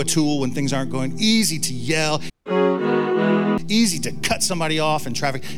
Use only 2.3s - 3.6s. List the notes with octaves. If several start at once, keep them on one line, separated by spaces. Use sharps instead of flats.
F#3 C#4 G#4
D#3 G#3 B3 F#4
E3 G#3 B3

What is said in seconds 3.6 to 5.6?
easy to cut somebody off in traffic,